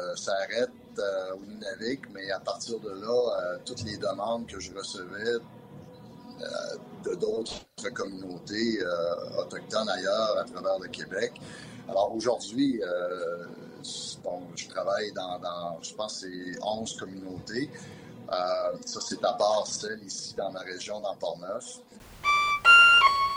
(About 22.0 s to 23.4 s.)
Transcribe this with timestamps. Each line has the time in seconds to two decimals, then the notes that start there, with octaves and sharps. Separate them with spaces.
22.25 D6
22.65 F6
23.03 C#6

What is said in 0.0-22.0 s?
ça arrête au Nunavik, mais à partir de là, toutes les demandes que je recevais de d'autres communautés autochtones ailleurs à travers le Québec. Alors aujourd'hui, bon, je travaille dans, dans, je pense, c'est 11 communautés. Euh, ça, c'est à part celle ici dans ma région, dans Port-Neuf.